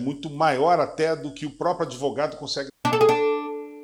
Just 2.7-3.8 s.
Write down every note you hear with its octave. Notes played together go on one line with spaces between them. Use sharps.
D4
A4
G#4
D4